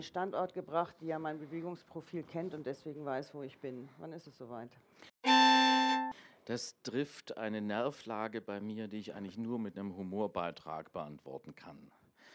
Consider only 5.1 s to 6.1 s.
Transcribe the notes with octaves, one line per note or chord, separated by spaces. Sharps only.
C4 A5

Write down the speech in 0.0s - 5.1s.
Standort gebracht, die ja mein Bewegungsprofil kennt und deswegen weiß, wo ich bin? Wann ist es soweit?